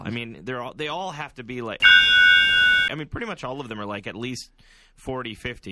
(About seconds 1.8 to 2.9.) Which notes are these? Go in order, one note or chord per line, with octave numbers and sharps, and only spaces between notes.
F#6 G6 C#7 F7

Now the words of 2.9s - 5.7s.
I mean, pretty much all of them are like at least 40, 50.